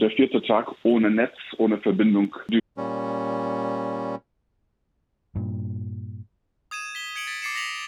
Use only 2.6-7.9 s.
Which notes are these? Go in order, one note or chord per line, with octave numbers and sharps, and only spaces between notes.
A#2 G3 C#4
G2 A#2
D#6 G#6 D#7 E7
B6 G7
G#6 C#7 D7 F#7
A6 B6 D7
D6 A6 C7 C#7 E7
D6 A#6 B6 F7 F#7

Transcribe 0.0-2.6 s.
der vierte Tag ohne Netz, ohne Verbindung. Die